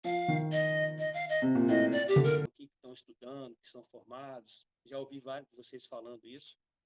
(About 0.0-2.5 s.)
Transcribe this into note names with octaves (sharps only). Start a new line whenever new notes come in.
F3 F5
D#3
D#5
D#5
F5
D#5
C3
A#2
A2 D#5
D5
G4
D3
A#4